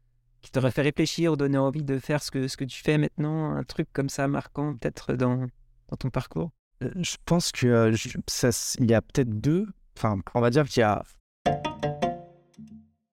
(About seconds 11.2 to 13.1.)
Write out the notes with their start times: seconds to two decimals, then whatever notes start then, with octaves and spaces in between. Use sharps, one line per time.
11.46 D3 F3 F4
11.65 D#4
11.83 D3
12.02 F3 F4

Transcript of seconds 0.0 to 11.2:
qui t'aurait fait réfléchir ou donné envie de faire ce que, ce que tu fais maintenant Un truc comme ça marquant, peut-être dans, dans ton parcours? Euh, Je pense que euh, il y a peut-être deux. Enfin, on va dire qu'il y a